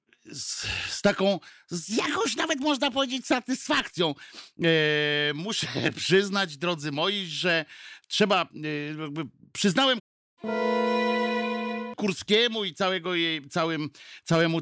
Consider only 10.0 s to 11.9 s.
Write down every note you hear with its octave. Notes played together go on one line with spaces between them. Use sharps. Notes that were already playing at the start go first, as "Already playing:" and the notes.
A3 F4 A#4 B4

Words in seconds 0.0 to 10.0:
z, z taką, z jakąś nawet można powiedzieć satysfakcją. E, muszę przyznać, drodzy moi, że trzeba, e, przyznałem